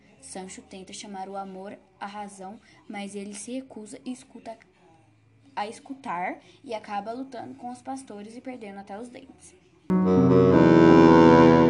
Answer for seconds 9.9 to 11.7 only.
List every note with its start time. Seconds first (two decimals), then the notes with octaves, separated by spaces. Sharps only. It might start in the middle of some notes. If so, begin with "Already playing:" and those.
Already playing: F#3 D#4
10.05 F#2
10.17 C3
10.29 F#2
10.52 E2 D#4
10.89 C4
11.26 C3